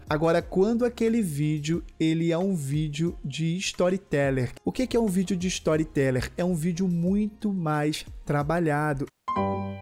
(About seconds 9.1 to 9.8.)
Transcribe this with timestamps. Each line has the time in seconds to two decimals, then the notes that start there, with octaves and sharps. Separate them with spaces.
9.28 C6
9.36 G2 G5 B5
9.54 G2